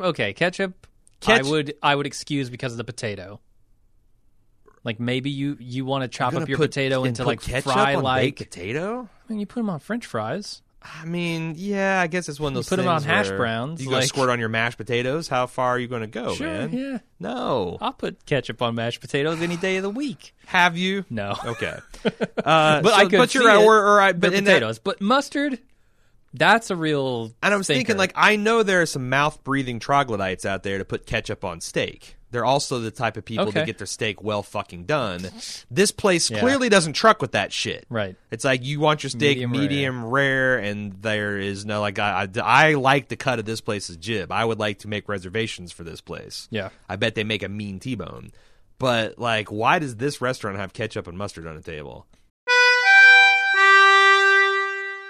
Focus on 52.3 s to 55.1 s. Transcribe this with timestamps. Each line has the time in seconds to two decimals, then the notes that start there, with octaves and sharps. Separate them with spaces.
52.49 B4
52.85 G5
53.56 G4